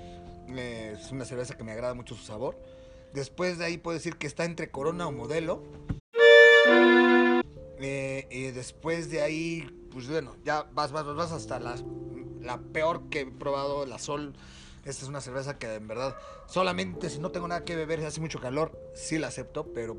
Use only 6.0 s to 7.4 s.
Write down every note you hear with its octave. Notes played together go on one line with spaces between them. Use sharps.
A#4 D5
B3 F4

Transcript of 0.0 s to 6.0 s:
es una cerveza que me agrada mucho su sabor, después de ahí puedo decir que está entre Corona o Modelo,